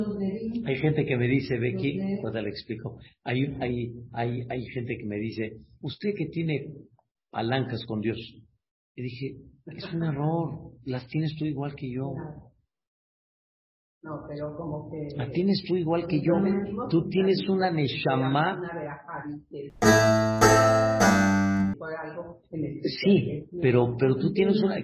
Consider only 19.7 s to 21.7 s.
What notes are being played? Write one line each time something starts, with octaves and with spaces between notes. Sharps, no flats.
A2 A3 E4
A2 A3 C4 A4
G2 G3 D4